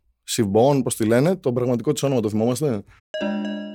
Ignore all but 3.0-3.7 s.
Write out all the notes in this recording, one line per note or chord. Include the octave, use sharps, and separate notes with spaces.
D#5
G#3 D4 F4 D5
D#5